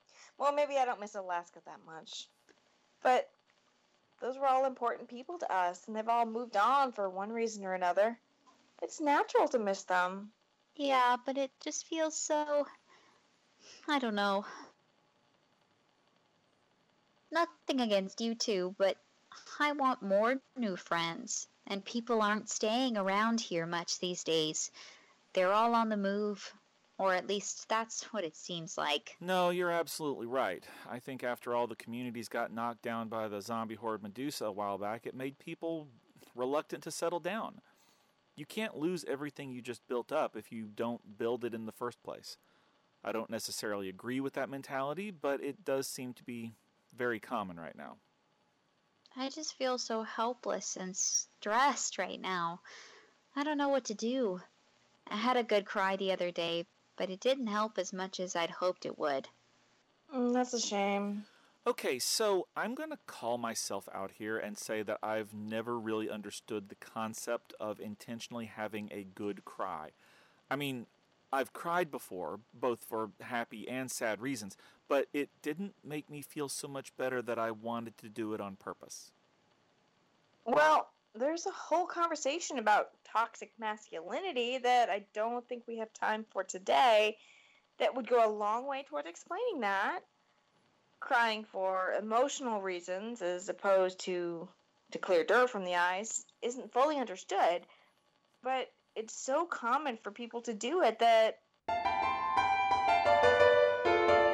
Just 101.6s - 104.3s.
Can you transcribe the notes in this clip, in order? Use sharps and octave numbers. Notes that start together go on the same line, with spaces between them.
F5 A5
G5 B5
A5 C6
G5 B5
G5 B5
F5 A5
D5 F5
B4 D5
B4 D5
F4 A4
D5 F5